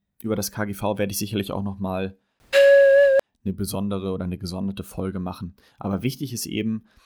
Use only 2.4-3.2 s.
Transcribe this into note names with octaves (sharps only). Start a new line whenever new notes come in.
C#5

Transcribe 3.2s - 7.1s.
eine besondere oder eine gesonderte Folge machen. Aber wichtig ist eben,